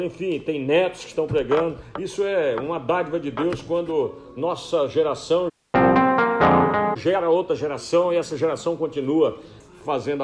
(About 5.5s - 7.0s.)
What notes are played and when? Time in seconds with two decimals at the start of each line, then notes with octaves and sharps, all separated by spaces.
5.74 C2 A#2 F3 C4
5.96 C4
6.18 A#3
6.40 F2 D3 F3 G#3
6.74 G#3